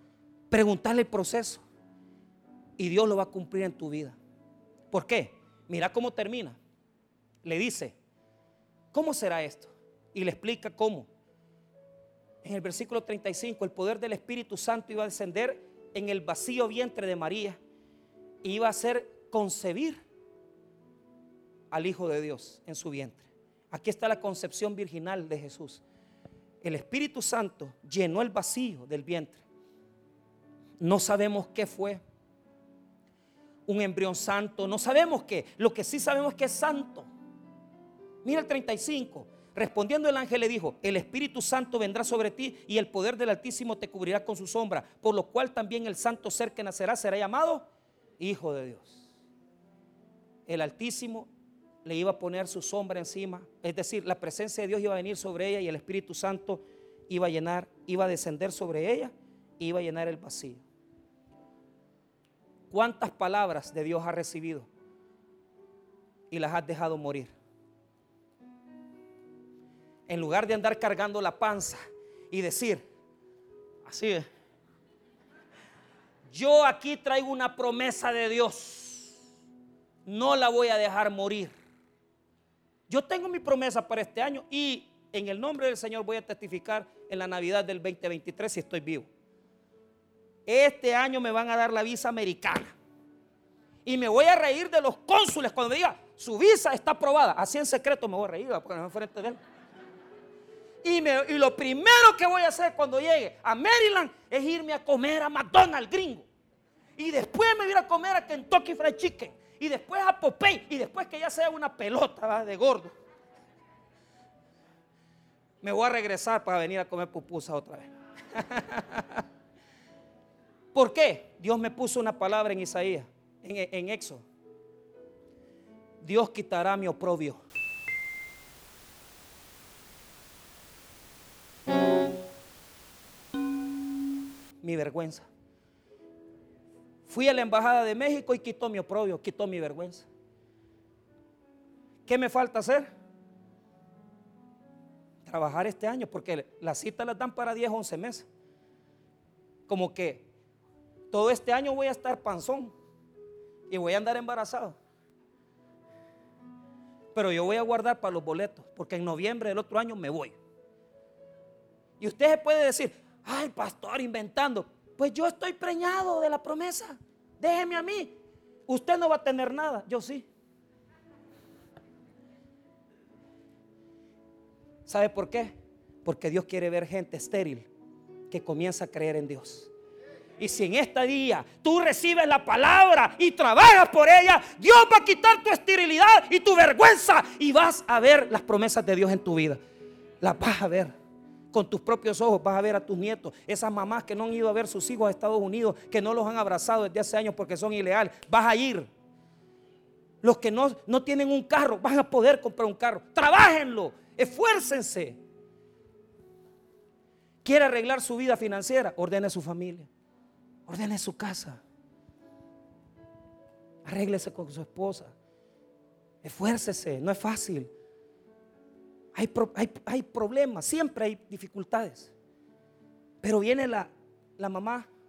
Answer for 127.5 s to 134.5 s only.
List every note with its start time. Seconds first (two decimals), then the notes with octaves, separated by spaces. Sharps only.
127.55 E7
127.88 C7
131.68 C3 F#3 C#4
133.34 C#4